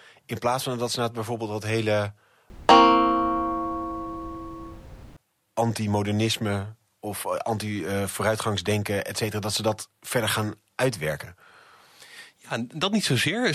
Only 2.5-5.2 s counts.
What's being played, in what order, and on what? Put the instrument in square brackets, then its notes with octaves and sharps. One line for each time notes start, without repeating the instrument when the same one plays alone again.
[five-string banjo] A#3 C4 [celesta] E4 C#6